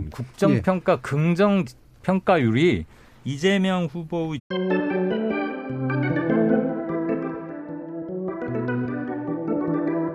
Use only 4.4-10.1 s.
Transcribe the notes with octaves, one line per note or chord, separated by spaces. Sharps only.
F#3 C5 C6
D4 A4 A5
F#3 G4 G5
A3 B4 B5
D4 G4 G5
C4
C3
D4 G4 G5
F#4 F#5
E3
D4 D5
A3 C4 C5
B3 C4 B4
E4
E3 G4
A3 C4 A4
G4
E4
D4
E3
E4
F#3
E4 G4
B3 B4
B2
A3 A4
B3 B4
D4 G4
D4 F#4
E3 G4
A3 D4 A4
F#4
E3
G4
E4 G4